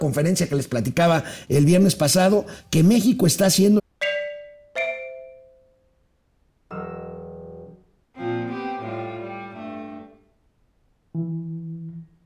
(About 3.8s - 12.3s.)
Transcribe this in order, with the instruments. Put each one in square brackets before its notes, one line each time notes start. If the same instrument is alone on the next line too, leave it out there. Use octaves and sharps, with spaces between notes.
[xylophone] D5 B6 C#7 F7
C5 E5 C7 D7
[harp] E1 F#3 D#5 E6 F6 E7
[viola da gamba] A#2 F3 C4
B3 C4 G4
A2 G3 F4
G3
G2 A3
[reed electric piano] E3